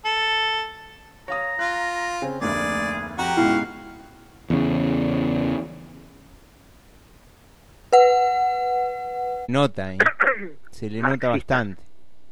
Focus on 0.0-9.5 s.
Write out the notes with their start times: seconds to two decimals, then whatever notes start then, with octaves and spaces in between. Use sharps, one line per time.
0.05 A4
1.28 C#5 F5 A#5 D#6
1.59 F4 F#6
2.22 C#3 C4 G#5
2.41 F1 D2 A#3 G#4 D5
3.19 F2 F#4 G4 A#5
3.37 C#2 G#2 B2 E4 F5
4.50 E2 C#3
7.93 B4 F#5